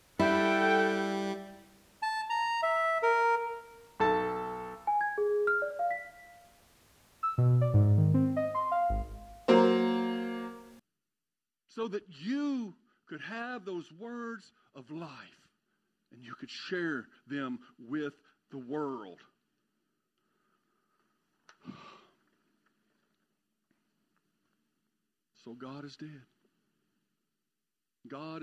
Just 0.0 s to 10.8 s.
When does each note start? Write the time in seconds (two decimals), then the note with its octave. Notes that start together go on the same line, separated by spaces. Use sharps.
0.19 G3 E4 A4 F#5 G5
2.02 A5
2.30 A#5
2.63 E5
3.03 A#4
4.00 B1 A4 A5
4.87 G#5
5.01 G#6
5.18 G#4
5.47 F6
5.62 D5
5.79 F5
5.91 B6
7.23 E6
7.38 B2
7.61 D5
7.74 G#2
7.98 D#3
8.14 C4
8.36 D#5
8.55 C6
8.72 F5
8.90 G#1
9.48 F#3 A#3 C5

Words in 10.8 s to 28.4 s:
so that you could have those words of life and you could share them with the world. So God is dead. God